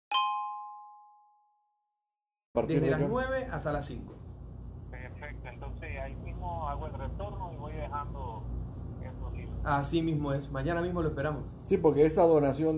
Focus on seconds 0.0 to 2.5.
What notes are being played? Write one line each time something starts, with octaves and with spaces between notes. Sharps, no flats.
G#5 C6